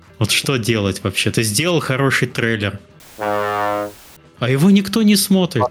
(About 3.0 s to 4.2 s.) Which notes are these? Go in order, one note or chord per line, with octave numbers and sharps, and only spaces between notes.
G#2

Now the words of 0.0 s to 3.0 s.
Вот что делать вообще? Ты сделал хороший трейлер,